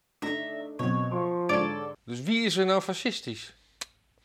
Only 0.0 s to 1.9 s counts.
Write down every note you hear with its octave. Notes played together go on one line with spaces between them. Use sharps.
A3 D4 D#4 E5 A#5
B2 F#3 C4 C#5
F3 C6 C#6
G#2 D3 A4 C#5 D5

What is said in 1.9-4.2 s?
Dus wie is er nou fascistisch?